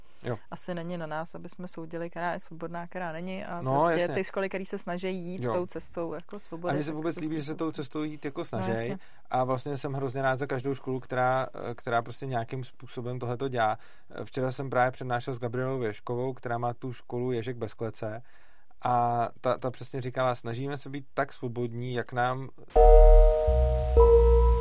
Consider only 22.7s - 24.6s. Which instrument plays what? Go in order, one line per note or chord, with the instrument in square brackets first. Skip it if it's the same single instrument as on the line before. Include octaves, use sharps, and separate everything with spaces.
[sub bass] D1 [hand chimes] A#4 D#5 F#5
[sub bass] B1
[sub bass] A#1 [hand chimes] A#4 B5